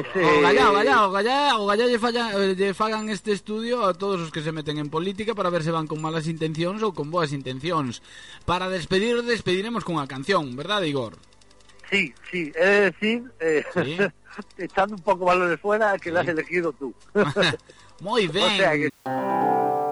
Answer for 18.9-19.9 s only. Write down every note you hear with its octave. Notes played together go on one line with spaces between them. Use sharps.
C3
G3
E3
D3